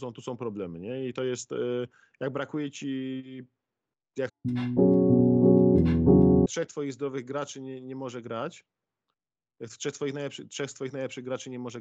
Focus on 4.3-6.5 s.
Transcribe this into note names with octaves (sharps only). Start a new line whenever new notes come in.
B2
F#3 C#4 G#4
B2
F#3 C#4 G#4
E2
C#3 F#3 E4 G#4